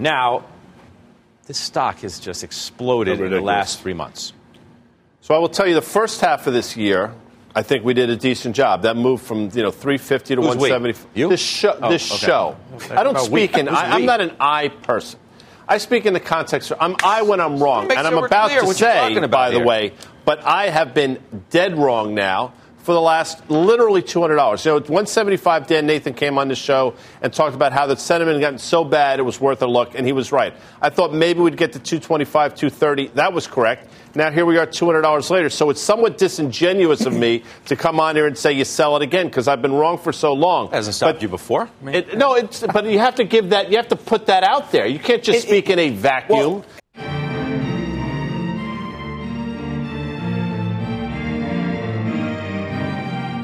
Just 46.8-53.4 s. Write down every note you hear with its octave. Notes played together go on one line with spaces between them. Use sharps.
F2 D3 A3 G5
D2 C3 D#3 A3
C2 A#2 F3 A#5
D2 C3 D#3
A2 F3 A3
A2 G3 A#3 C6
D2 D3 A3
A#2 G3 A#3 A#5
D#2 D3 G3 A#3
D#2 D3 A3 A5
A2 F3 A#3
A2 A3
C2 A#2 A3 G5
D#2 D#3 G3 A#3 F5
F2 D3 G3 A#3
A2 F3 A3
G2 D#3 G3 A#3 D#5
G2 D#3 G3
D2 C3 D#3 G3 G5
G2 F3 A#3